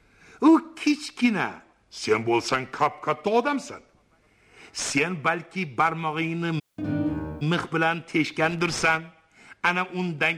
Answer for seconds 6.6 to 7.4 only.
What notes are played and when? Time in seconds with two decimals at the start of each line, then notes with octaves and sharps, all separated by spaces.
6.78 D#4
6.84 D#3 D4
7.06 D#2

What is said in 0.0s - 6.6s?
U kichkina. Sen bo'lsang kap katta odamsan. Sen balki barmog'ingni